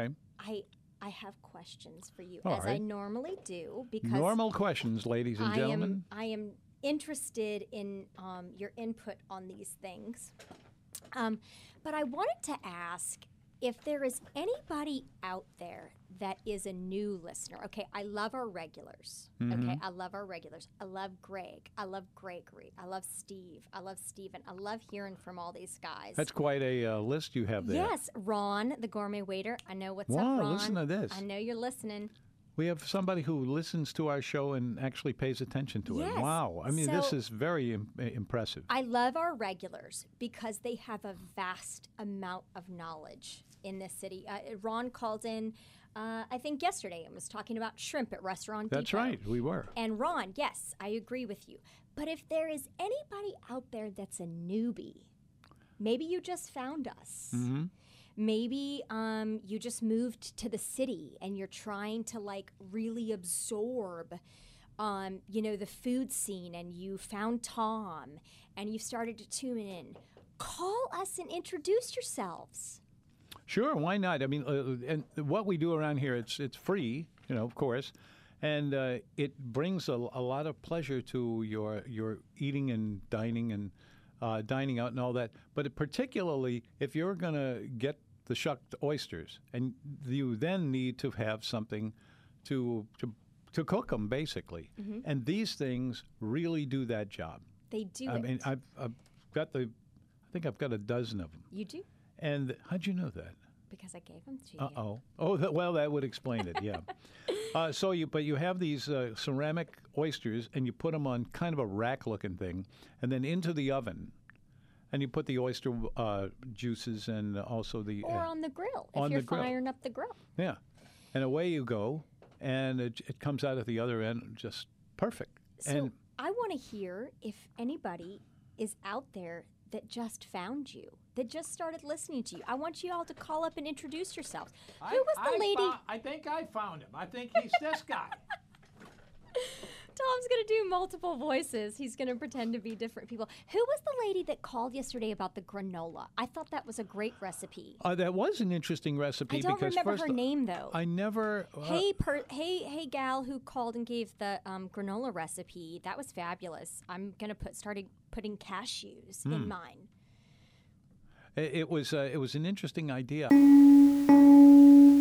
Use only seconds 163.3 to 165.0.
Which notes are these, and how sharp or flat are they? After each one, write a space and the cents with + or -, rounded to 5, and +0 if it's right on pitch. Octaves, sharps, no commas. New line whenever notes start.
C#4 +30
C#4 +35